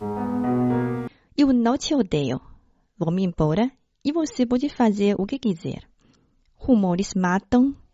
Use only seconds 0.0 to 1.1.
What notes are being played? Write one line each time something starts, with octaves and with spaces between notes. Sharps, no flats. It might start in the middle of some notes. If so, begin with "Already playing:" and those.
Already playing: G#2
B3
B2
A#3